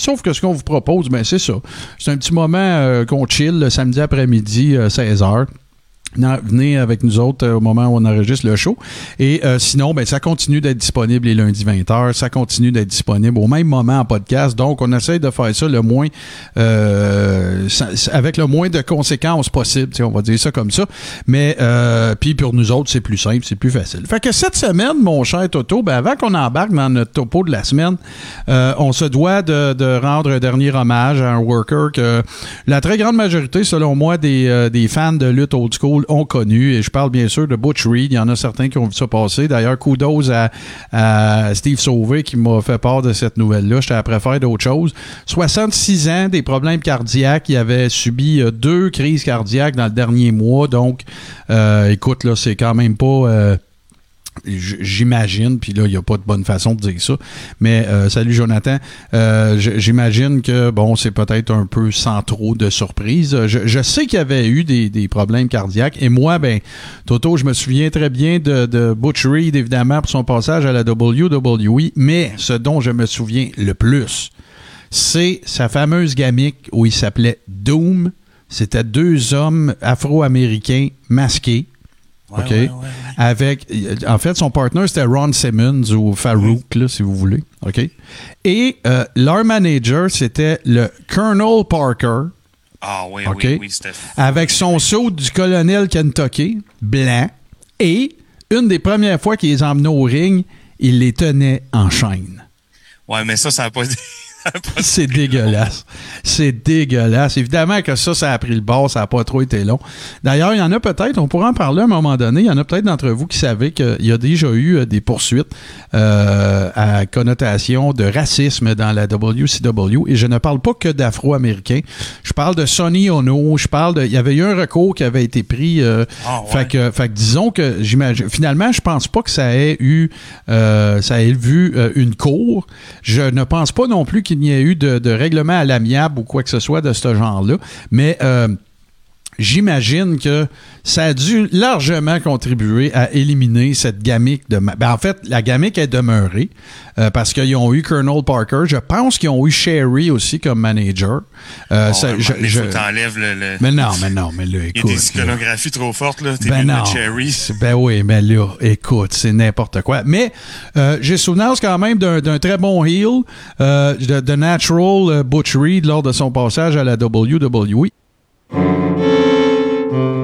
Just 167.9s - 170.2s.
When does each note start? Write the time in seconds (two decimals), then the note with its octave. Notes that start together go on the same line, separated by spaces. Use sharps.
168.51 F#2 D3 F3
168.99 C4 C#4 A4
169.90 C3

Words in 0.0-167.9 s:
Sauf que ce qu'on vous propose, ben c'est ça. C'est un petit moment qu'on chill le samedi après-midi, 16 h venez avec nous autres euh, au moment où on enregistre le show. Et euh, sinon, ben, ça continue d'être disponible les lundis 20h. Ça continue d'être disponible au même moment en podcast. Donc, on essaye de faire ça le moins euh, avec le moins de conséquences possible. On va dire ça comme ça. Mais euh, puis pour nous autres, c'est plus simple, c'est plus facile. Fait que cette semaine, mon cher Toto, ben, avant qu'on embarque dans notre topo de la semaine, on se doit de, rendre un dernier hommage à un worker que la très grande majorité, selon moi, des, des fans de lutte old school ont connu. Et je parle bien sûr de Butch Reed. Il y en a certains qui ont vu ça passer. D'ailleurs, kudos à, à Steve Sauvé qui m'a fait part de cette nouvelle-là. J'étais après faire d'autres choses. 66 ans, des problèmes cardiaques. Il avait subi euh, deux crises cardiaques dans le dernier mois. Donc, euh, écoute, là, c'est quand même pas... euh, J'imagine, puis là, il n'y a pas de bonne façon de dire ça. Mais euh, salut Jonathan. Euh, J'imagine que bon, c'est peut-être un peu sans trop de surprise. Je, sais qu'il y avait eu des, des problèmes cardiaques. Et moi, ben, Toto, je me souviens très bien de, de Butch Reed, évidemment, pour son passage à la WWE. Mais ce dont je me souviens le plus, c'est sa fameuse gamique où il s'appelait Doom. C'était deux hommes afro-américains masqués. Ouais, OK. ouais, ouais, ouais. Avec, en fait, son partner, c'était Ron Simmons ou Farouk, là, si vous voulez. OK. Et euh, leur manager, c'était le Colonel Parker, Ah oui, OK. oui, oui, avec son saut du colonel Kentucky, blanc. Et une des premières fois qu'il les emmenait au ring, il les tenait en chaîne. Ouais, mais ça, ça n'a pas... C'est dégueulasse. C'est dégueulasse. Évidemment que ça, ça a pris le bord, ça n'a pas trop été long. D'ailleurs, il y en a peut-être, on pourra en parler à un moment donné, il y en a peut-être d'entre vous qui savaient qu'il y a déjà eu euh, des poursuites euh, à connotation de racisme dans la WCW. Et je ne parle pas que d'Afro-Américains. Je parle de Sonny Ono, je parle de... Il y avait eu un recours qui avait été pris. euh, Ah, ouais. fait que, fait que disons que j'imagine. Finalement, je pense pas que ça ait eu, euh, ça ait vu une cour. Je ne pense pas non plus qu'il n'y ait eu de, de règlement à l'amiable ou quoi que ce soit de ce genre-là. Mais euh, j'imagine que ça a dû largement contribuer à éliminer cette gamique de. Ben, en fait, la gamique est demeurée euh, parce qu'ils ont eu Colonel Parker. Je pense qu'ils ont eu Sherry aussi comme manager. Euh, Bon, ça- je- je- t'enlèves le... le- mais non, mais non, mais là, Il y a écoute. des là. iconographies trop fortes, là. T'es Ben non. C'est- Ben oui, mais là, écoute, c'est n'importe quoi. Mais euh, j'ai souvenance quand même d'un d'un très bon heel euh, de, de Natural euh, Butch Reed lors de son passage à la WWE.